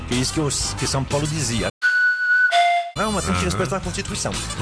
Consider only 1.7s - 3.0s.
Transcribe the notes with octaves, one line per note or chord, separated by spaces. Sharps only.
F#6
F5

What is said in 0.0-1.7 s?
que é isso que, os, que São Paulo dizia.